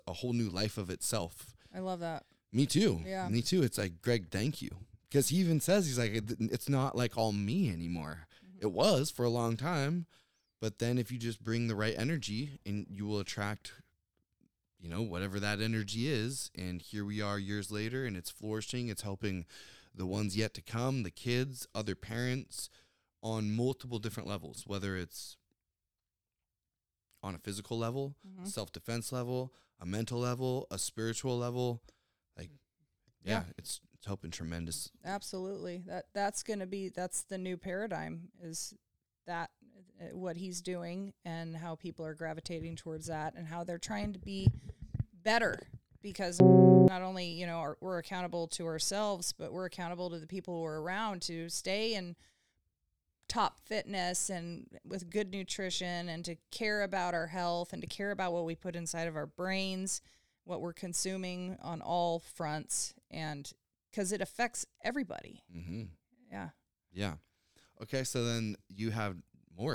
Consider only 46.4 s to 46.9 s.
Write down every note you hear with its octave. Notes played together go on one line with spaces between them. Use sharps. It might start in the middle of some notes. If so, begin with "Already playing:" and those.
Already playing: C3 F#3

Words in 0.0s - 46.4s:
a whole new life of itself. I love that. Me too. Yeah. Me too. It's like Greg, thank you, because he even says he's like "It- it's not like all me anymore. It was for a long time, but then if you just bring the right energy, and you will attract, you know, whatever that energy is. And here we are years later, and it's flourishing. It's helping the ones yet to come, the kids, other parents, on multiple different levels, whether it's on a physical level, Mm-hmm. self defense level, a mental level, a spiritual level. Like, yeah, Yeah. it's it's helping tremendous. Absolutely. That that's going to be that's the new paradigm is that uh, what he's doing and how people are gravitating towards that and how they're trying to be better because